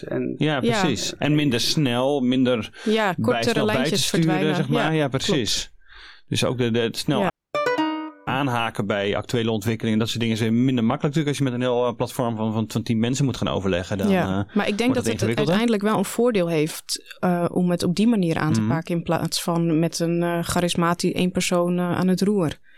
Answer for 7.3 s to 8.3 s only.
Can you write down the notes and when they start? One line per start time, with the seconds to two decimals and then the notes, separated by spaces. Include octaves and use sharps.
7.55 D5
7.66 B4
7.78 D#4